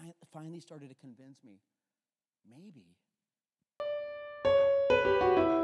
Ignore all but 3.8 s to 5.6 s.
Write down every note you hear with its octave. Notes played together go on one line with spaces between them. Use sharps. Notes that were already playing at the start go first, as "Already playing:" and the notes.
Already playing: D5
C#5
B4
G4
F#4
E4